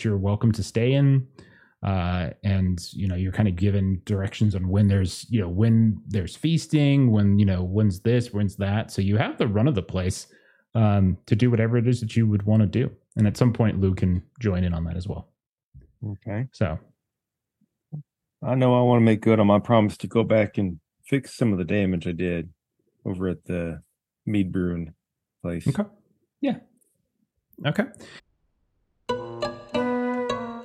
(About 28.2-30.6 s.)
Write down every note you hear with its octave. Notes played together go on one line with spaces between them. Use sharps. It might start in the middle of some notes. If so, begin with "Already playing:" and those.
A#2 B4
D5 G#5
B3 D4 B4
A#3 C#5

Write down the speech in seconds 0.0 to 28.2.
you're welcome to stay in uh, and you know you're kind of given directions on when there's you know when there's feasting when you know when's this when's that. So you have the run of the place um, to do whatever it is that you would want to do. And at some point lou can join in on that as well. Okay. so. I know I want to make good on my promise to go back and fix some of the damage I did over at the Mead Brewing place. okay. Yeah. Okay